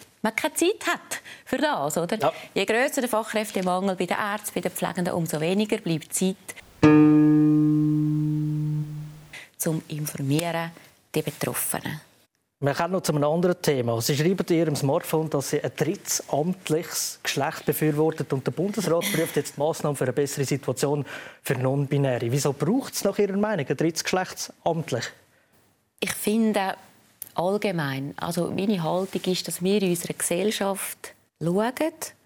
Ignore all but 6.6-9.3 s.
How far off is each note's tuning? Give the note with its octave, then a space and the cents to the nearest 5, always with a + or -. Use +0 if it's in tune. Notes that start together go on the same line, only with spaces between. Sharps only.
D#3 -45